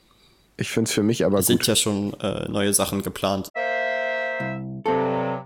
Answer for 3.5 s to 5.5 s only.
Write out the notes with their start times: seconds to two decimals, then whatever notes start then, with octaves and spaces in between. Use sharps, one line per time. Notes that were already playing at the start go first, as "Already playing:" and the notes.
3.56 A#3 C5 E5
4.40 C2
4.86 G2 C3 F#3 C4 A4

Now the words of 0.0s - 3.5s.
Ich finde es für mich aber es gut. sind ja schon äh, neue Sachen geplant.